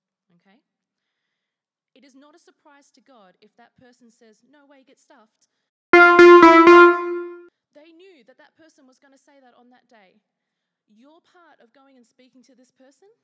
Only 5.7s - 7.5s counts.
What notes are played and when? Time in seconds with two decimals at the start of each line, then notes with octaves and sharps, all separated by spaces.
5.93 F4
6.19 F4
6.42 E4
6.67 F4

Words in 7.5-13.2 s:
They knew that that person was going to say that on that day. Your part of going and speaking to this person